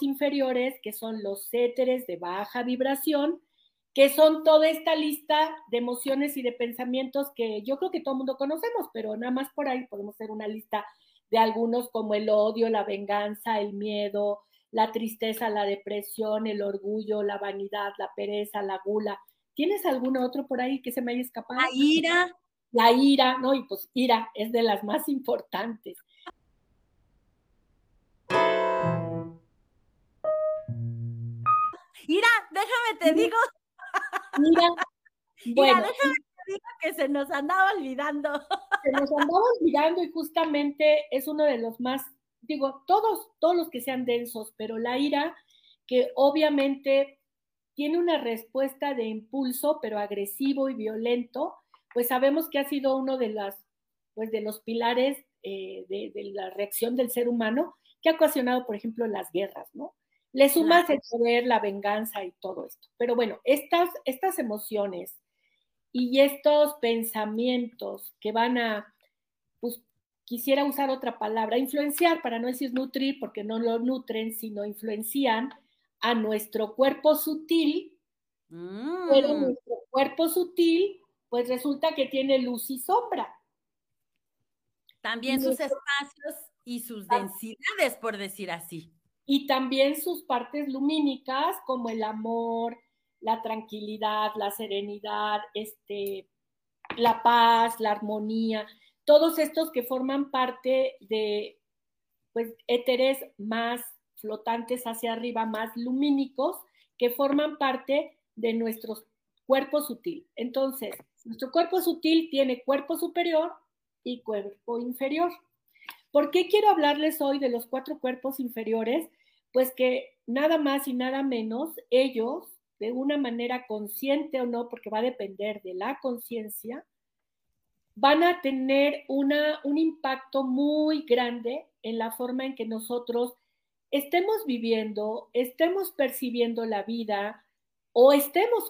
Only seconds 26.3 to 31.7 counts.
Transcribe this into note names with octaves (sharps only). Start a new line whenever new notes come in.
F#3 D#4 E4 G#4 A4 B4 C5
A#2 E3
D#5
A#2
D#6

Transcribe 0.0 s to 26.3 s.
inferiores, que son los éteres de baja vibración, que son toda esta lista de emociones y de pensamientos que yo creo que todo el mundo conocemos, pero nada más por ahí podemos hacer una lista de algunos como el odio, la venganza, el miedo, la tristeza, la depresión, el orgullo, la vanidad, la pereza, la gula. ¿Tienes algún otro por ahí que se me haya escapado? La ira, la ira, ¿no? Y pues ira es de las más importantes.